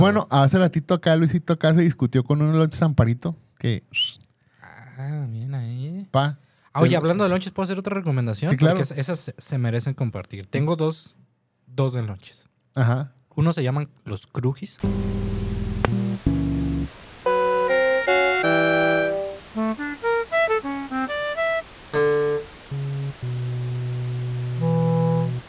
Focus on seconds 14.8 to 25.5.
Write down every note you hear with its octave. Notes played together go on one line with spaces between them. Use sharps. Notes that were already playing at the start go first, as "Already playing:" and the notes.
E1 G#2 G3
A#2 G3
C#2 A#2 E3 C#4
F#3 B4
C4 A#4
C#4 F#4 F5
E3 G3 G5
A3
D4
A#4
E5
A4
C#4
C4
D5
E5
D3
C#3
B2
E3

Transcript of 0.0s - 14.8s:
Y bueno, hace ratito acá Luisito acá se discutió con un lonche Zamparito, que, Ah, bien ahí. pa, Ah, oye, hablando de lonches, ¿puedo hacer otra recomendación? Sí, claro. Porque es- esas se- se merecen compartir. Tengo dos, dos de lonches. ajá, Uno se llaman los crujis.